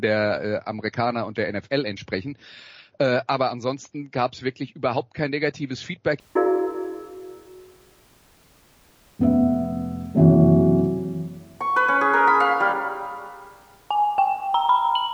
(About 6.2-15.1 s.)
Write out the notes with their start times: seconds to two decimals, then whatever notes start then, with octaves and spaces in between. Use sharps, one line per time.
6.35 E4 F#4 G#4 A#4 D5 F5
9.19 F1 B3 E5
10.15 F#1 C3 E3 F#3 F#4
11.61 C#6
11.76 B4
11.88 C#4
12.01 G#4
12.13 A#4
12.27 B5
12.40 F5
12.60 G3
13.91 G#5
14.18 G5
14.54 A#5
14.69 B5
14.95 F#7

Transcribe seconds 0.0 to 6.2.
der äh, Amerikaner und der NFL entsprechen. Äh, aber ansonsten gab es wirklich überhaupt kein negatives Feedback.